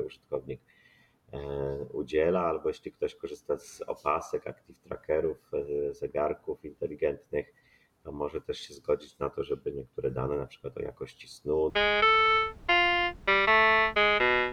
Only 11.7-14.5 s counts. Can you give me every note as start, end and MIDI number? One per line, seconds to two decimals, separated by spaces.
11.75 12.01 56
12.02 12.46 69
12.69 13.07 65
13.27 13.42 55
13.47 13.86 57
13.96 14.17 56
14.20 14.47 47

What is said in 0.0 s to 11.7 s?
użytkownik udziela, albo jeśli ktoś korzysta z opasek, active trackerów, zegarków inteligentnych, to może też się zgodzić na to, żeby niektóre dane, na przykład o jakości snu,